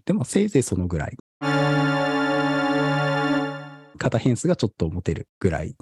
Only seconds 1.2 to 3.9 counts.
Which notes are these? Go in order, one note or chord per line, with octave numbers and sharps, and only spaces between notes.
D3 C#4 F6 A6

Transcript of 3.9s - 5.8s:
型変数がちょっと持てるぐらい。